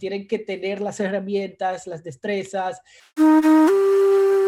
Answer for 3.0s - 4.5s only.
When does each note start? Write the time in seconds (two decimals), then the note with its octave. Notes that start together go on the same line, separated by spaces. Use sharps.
3.18 D#4
3.43 D#4
3.68 G4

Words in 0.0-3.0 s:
tienen que tener las herramientas, las destrezas.